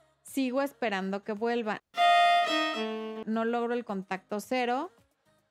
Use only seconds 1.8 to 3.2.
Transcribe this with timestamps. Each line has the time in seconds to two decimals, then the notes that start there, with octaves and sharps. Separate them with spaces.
1.95 D#5 F5
2.46 D#4 E5
2.76 A3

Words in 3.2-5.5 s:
No logro el contacto cero.